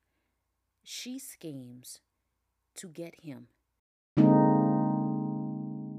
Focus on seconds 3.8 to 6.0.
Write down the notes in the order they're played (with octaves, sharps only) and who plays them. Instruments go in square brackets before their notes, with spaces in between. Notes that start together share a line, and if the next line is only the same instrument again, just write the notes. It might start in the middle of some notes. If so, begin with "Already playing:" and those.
[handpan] D3 G#3 A#3 C4 D#4